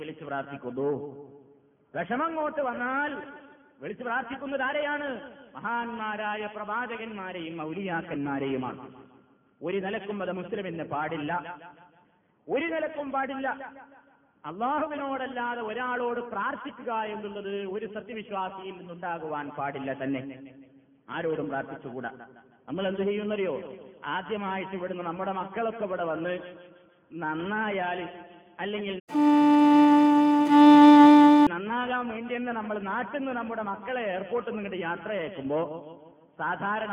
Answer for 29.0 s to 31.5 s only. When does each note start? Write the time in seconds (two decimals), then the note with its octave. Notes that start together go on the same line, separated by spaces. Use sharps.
29.13 D4
30.49 D4